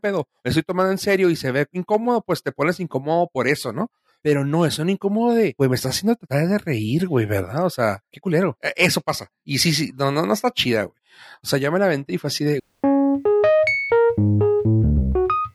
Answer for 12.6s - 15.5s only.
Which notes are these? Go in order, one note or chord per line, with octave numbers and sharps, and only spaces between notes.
C#4
G#4
D#5
C#7
A#4
G#2
G#4
A2
D2
C2
F#4
D#6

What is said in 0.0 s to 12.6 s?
pedo, me estoy tomando en serio y se ve incómodo, pues te pones incómodo por eso, ¿no? Pero no, es un incómodo de, güey, me está haciendo tratar de reír, güey, ¿verdad? O sea, qué culero. Eh, Eso pasa. Y sí, sí, no, no, no está chida, güey. O sea, ya me la venté y fue así de,